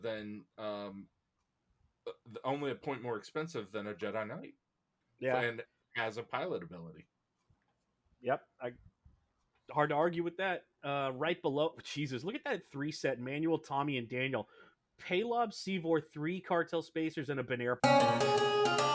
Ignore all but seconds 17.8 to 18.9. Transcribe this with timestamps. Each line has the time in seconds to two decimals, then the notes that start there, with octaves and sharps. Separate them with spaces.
17.84 C#4
18.00 A#2
18.20 G#4
18.38 G#4
18.65 F4
18.78 D4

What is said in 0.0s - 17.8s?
than um uh, only a point more expensive than a Jedi Knight. Yeah. And has a pilot ability. Yep. I, hard to argue with that. Uh, right below, Jesus, look at that three set: Manuel, Tommy, and Daniel. Palob, Seevor, three cartel spacers, and a Binayre